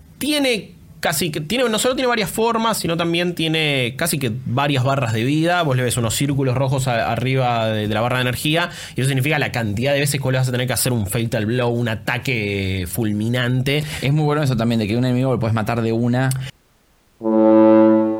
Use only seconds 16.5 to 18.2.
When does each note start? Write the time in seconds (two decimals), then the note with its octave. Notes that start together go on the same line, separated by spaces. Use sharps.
17.23 A2